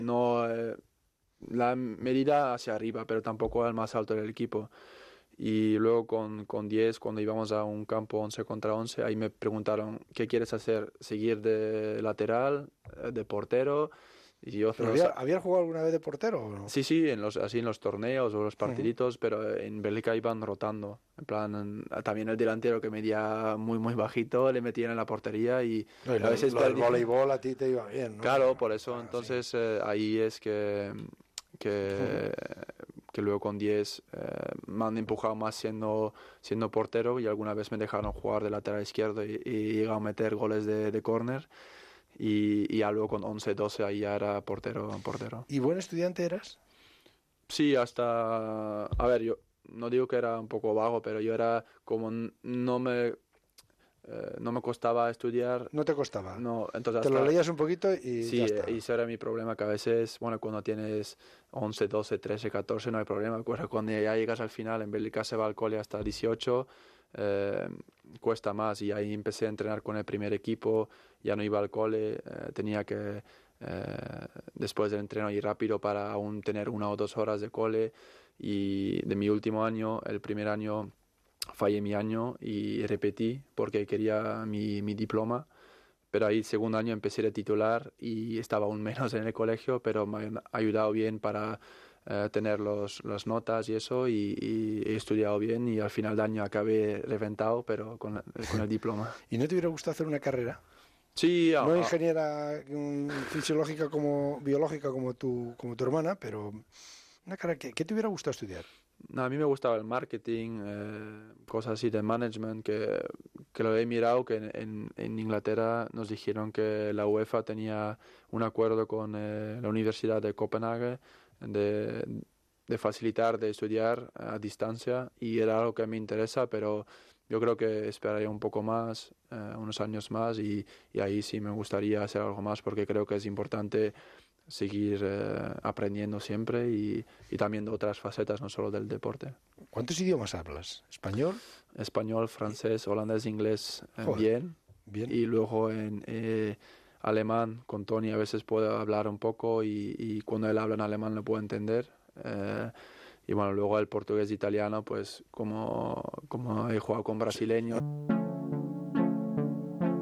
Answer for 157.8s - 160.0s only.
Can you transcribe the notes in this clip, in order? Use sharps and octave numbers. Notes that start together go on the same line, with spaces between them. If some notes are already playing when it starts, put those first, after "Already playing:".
Already playing: D3
F3 A3 C#4
D3
F3 A3 C#4
D3
F3 A3 C#4